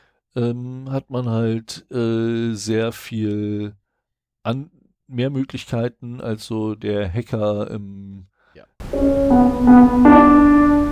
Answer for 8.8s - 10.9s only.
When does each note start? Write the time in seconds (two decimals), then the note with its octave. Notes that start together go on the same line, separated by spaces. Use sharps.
8.93 C#4
9.30 B3
9.67 B3
10.05 D4